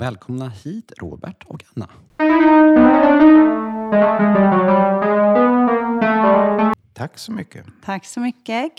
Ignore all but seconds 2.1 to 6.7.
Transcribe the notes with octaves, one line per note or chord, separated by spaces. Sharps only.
D#4
E4
D#4
B3
C4
C#4
D4
D#4
A3
G#3
A3
G#3
G3
F#3
G3
G#3
B3
A#3
A3
G3
G#3
A3